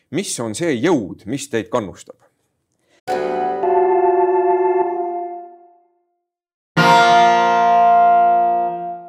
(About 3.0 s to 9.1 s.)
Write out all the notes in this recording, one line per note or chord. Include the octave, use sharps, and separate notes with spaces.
D2 F#3 G3 B3
F4 F#4 F5 A5
F3 A#3 F4